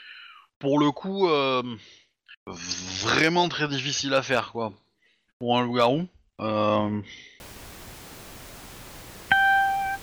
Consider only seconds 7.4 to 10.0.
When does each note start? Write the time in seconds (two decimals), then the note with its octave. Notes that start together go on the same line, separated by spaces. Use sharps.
9.32 G5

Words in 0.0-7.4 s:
pour le coup, euh, vraiment très difficile à faire, quoi. Pour un loup-garou. Euh,